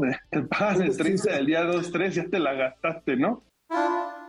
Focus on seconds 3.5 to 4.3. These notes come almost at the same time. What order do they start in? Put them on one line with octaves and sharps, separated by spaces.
E4 F4 D4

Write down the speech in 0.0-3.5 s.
De, te pagan el 30 del día 2, 3, ya te la gastaste, ¿no?